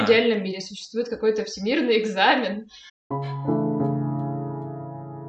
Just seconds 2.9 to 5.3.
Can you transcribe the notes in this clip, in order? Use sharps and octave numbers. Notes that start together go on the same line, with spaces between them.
C#3 B5
E3 A3 D4
C#3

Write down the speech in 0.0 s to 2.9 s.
идеальном мире существует какой-то всемирный экзамен